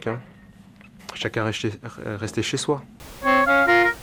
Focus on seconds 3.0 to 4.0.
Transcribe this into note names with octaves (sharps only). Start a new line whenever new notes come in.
C4 C#5
C#4 F5
F4 A#4
A#4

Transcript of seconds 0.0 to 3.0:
Hein. Chacun restait, chez soi.